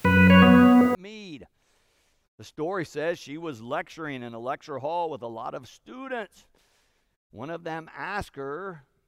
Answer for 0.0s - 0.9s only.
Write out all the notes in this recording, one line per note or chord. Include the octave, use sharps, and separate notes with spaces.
F#2 B4
C#5
B3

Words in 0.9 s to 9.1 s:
Mead. The story says she was lecturing in a lecture hall with a lot of students. One of them asked her,